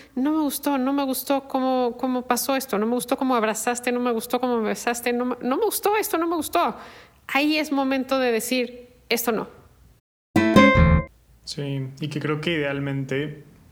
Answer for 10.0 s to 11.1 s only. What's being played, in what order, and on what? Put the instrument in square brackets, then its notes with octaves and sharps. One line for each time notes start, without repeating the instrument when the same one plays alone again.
[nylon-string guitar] A3 E4
[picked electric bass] G#3 B3 C#4 [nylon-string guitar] C5
[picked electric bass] E1 D2 E3